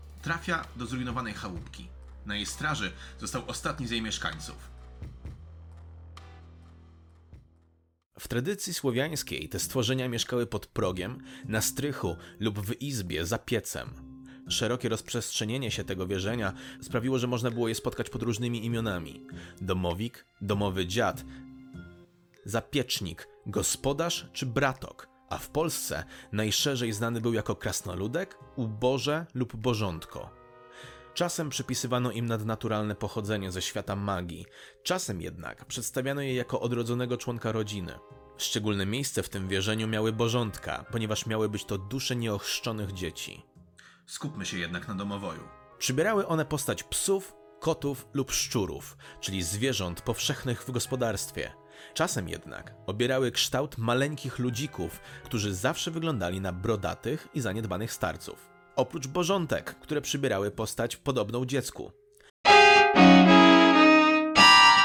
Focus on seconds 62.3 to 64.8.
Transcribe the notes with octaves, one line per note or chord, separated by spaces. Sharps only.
G4 G#4 F5 G#5
F#3 C#4 D#4 F4 F#4
C#4 E4 G#4 A#4
D#4
G5 A#5 B5 D6 F6 G#6